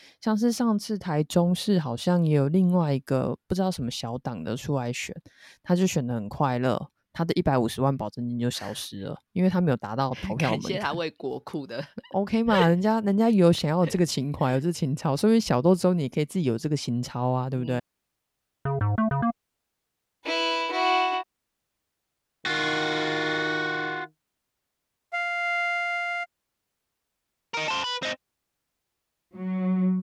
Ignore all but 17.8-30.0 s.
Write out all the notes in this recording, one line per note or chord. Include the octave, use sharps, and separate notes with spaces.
C#3
G#2
A3
C#3
A#3
E4 B4
E4 F#4
D#3 F4 F#4
F5
D#4 A#4
A4 C5
B4
C4 D#4
F#3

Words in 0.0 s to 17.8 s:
像是上次台中市好像也有另外一个不知道什么小党的出来选，他就选的很快乐。他的一百五十万保证金就消失了，因为他没有达到投 票门槛。感谢他为国库的，OK 嘛？人家人家有想要有这个情怀，有这个情操，所以小豆之后你可以自己有这个情操啊，对不对？